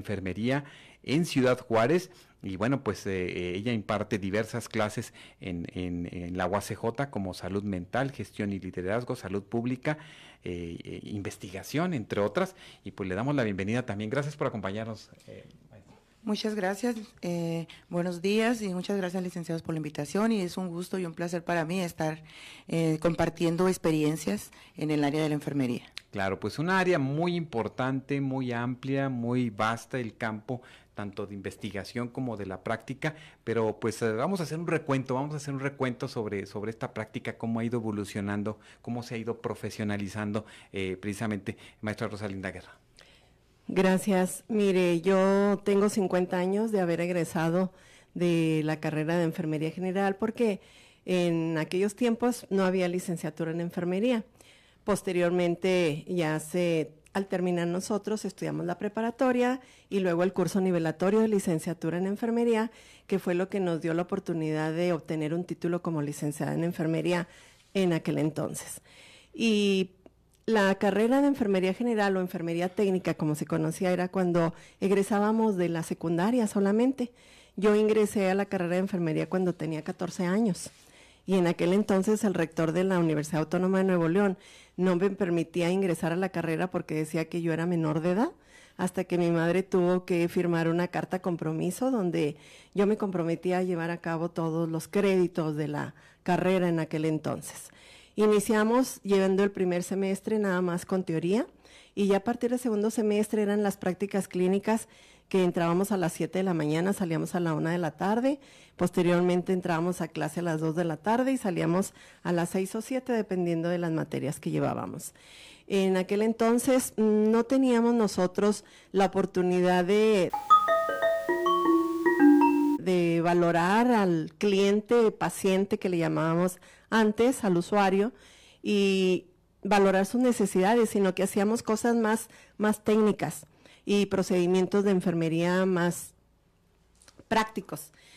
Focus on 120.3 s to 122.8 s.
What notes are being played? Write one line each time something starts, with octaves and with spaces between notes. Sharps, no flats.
G#5
D#6
E5
C#5
E5
F4
C#6
E4
F4
D4
A#5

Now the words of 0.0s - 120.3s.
Enfermería en Ciudad Juárez y bueno, pues ella imparte diversas clases en, en, la UACJ como salud mental, gestión y liderazgo, salud pública, investigación, entre otras. Y pues le damos la bienvenida también. Gracias por acompañarnos. Muchas gracias, eh, buenos días y muchas gracias licenciados por la invitación y es un gusto y un placer para mí estar eh, compartiendo experiencias en el área de la enfermería. Claro, pues un área muy importante, muy amplia, muy vasta el campo tanto de investigación como de la práctica, pero pues eh, vamos a hacer un recuento, vamos a hacer un recuento sobre, sobre esta práctica, cómo ha ido evolucionando, cómo se ha ido profesionalizando precisamente maestra Rosalinda Guerra. Gracias. Mire, yo tengo 50 años de haber egresado de la carrera de enfermería general porque en aquellos tiempos no había licenciatura en enfermería. Posteriormente, ya se, al terminar nosotros, estudiamos la preparatoria y luego el curso nivelatorio de licenciatura en enfermería, que fue lo que nos dio la oportunidad de obtener un título como licenciada en enfermería en aquel entonces. Y la carrera de enfermería general o enfermería técnica, como se conocía, era cuando egresábamos de la secundaria solamente. Yo ingresé a la carrera de enfermería cuando tenía 14 años. Y en aquel entonces el rector de la Universidad Autónoma de Nuevo León no me permitía ingresar a la carrera porque decía que yo era menor de edad, hasta que mi madre tuvo que firmar una carta compromiso donde yo me comprometía a llevar a cabo todos los créditos de la carrera en aquel entonces. Iniciamos llevando el primer semestre nada más con teoría y ya a partir del segundo semestre eran las prácticas clínicas que entrábamos a las 7 de la mañana, salíamos a la 1 de la tarde, posteriormente entrábamos a clase a las 2 de la tarde y salíamos a las 6 o 7 dependiendo de las materias que llevábamos. En aquel entonces mm, no teníamos nosotros la oportunidad de,